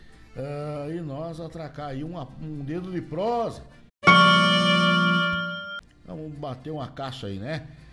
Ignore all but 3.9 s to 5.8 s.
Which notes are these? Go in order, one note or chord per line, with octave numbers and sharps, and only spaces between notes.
F3 G3 A#3 D5 C#6 F6 C#7